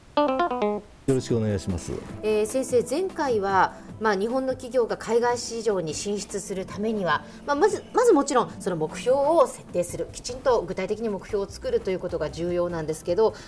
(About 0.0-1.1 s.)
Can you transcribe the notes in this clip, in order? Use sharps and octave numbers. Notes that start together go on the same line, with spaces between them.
D4
C4
F4
B3
G#3